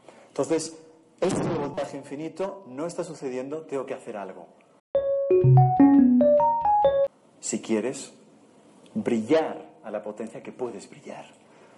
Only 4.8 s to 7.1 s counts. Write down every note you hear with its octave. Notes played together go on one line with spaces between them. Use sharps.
C#5
F#4
C3
F#5
C#4
B3
D5
A#5
G#5
C#5